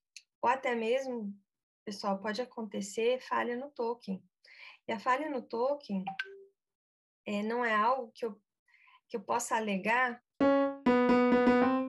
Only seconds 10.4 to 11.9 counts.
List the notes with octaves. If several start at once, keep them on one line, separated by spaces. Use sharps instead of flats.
C#4
B3
B3
B3
B3
C4